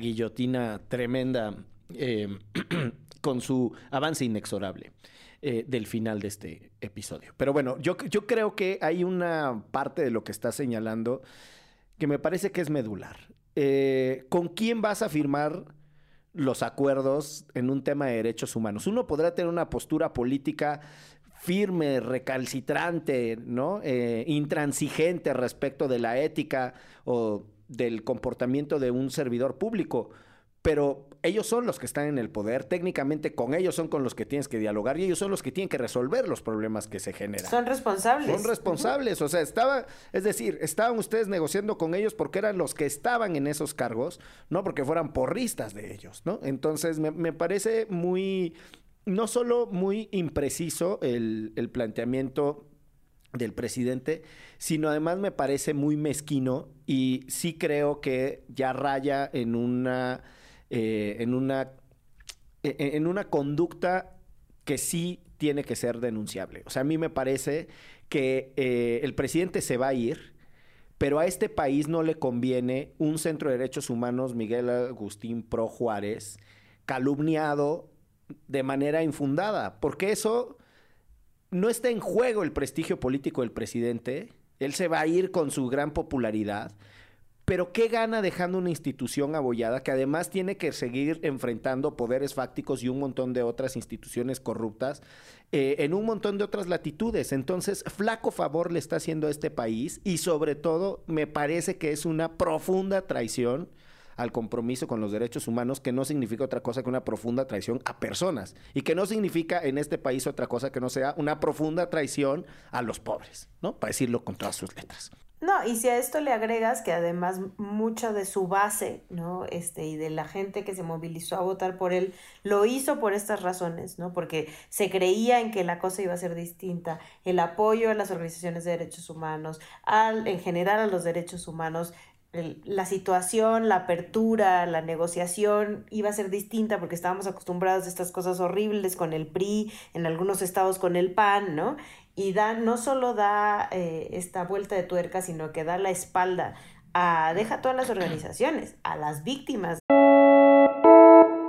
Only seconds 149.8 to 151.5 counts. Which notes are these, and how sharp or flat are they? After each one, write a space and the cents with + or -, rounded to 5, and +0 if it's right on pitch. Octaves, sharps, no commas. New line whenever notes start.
C#4 +10 E5 +15
E4 +0 A4 +0